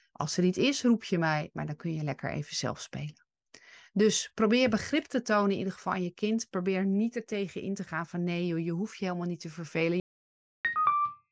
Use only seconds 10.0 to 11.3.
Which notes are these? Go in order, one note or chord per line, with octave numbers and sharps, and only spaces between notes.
A#6
D#6
D6